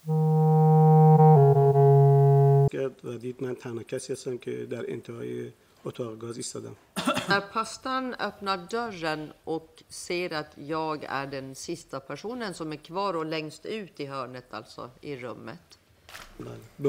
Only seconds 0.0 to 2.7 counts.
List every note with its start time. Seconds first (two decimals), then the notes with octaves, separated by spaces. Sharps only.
0.06 D#3
1.18 D#3
1.37 C#3
1.55 C#3
1.73 C#3